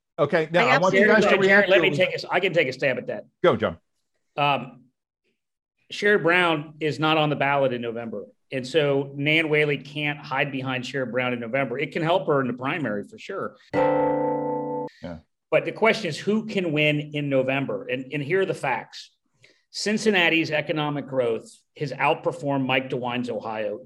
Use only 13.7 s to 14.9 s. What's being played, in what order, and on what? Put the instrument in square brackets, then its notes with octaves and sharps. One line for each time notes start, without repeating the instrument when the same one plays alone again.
[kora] D3 A#3 C4 [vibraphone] B4 A5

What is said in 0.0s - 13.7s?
Okay, now I, I want you guys to react. Let me take a, I can take a stab at that. Go, John. Um, Sherrod Brown is not on the ballot in November. And so Nan Whaley can't hide behind Sherrod Brown in November. It can help her in the primary for sure.